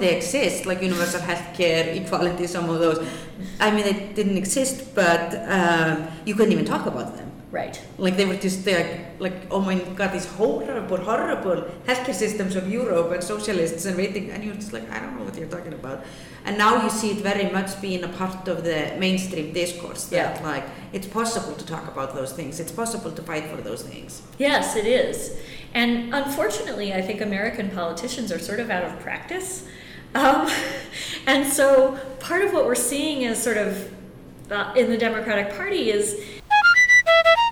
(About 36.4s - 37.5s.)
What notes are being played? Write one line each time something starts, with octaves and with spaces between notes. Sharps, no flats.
G#5
F6
B6
B6
E5
E5
A#5